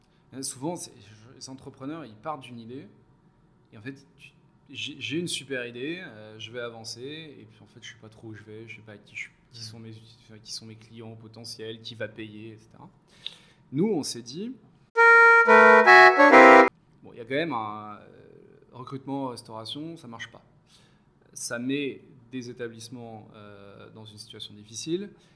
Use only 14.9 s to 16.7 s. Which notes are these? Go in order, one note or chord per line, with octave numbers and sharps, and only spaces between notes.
A#4
A3 A#4 B4
F#4 E5 G#5
D4 C#5
C4 E4 G4 A#4 B4 F5